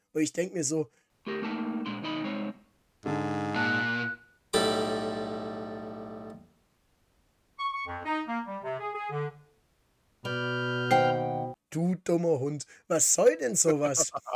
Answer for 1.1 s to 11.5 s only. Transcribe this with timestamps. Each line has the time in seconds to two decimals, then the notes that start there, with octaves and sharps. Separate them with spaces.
1.27 A3 G4 A#4
1.42 A3 A#3 D#4 A5
1.86 A#2 G#3 D4 C6
2.02 D#2 B2 D#4 D#5 B5
2.24 C2 G#3 C4 D#4 C5 C#5
3.06 G#2 D3
3.56 A#2 A5 F#6
4.53 B1 A2 G3 A4 B5 D6
7.58 C#6
7.72 C#6
7.87 F2
8.04 D#4
8.27 A#3
8.46 G3
8.63 C3
8.80 G#4
8.94 G#4
9.11 D3
10.25 B2 B4 D5 F6 G6
10.91 D#2 C5 F#5 G5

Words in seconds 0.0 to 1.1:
Und ich denke mir so,